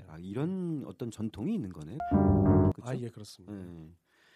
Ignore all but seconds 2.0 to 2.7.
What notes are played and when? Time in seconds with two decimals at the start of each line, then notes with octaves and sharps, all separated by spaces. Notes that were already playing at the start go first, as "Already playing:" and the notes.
Already playing: F5
2.11 F#2 D3 G3
2.28 G#1
2.45 F#2 D3 G3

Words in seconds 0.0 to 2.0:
아, 이런 어떤 전통이 있는 거네요.